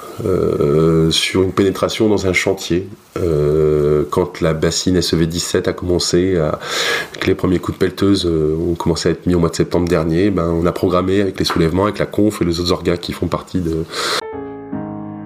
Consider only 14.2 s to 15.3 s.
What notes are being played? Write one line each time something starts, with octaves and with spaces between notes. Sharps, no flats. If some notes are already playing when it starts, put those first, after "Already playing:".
A4
A1 G#4
G#2 D#3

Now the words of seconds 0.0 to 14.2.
euh, sur une pénétration dans un chantier. Euh, quand la bassine SEV 17 a commencé, que les premiers coups de pelleteuse euh, ont commencé à être mis au mois de septembre dernier, ben, on a programmé avec les soulèvements, avec la conf et les autres organes qui font partie de,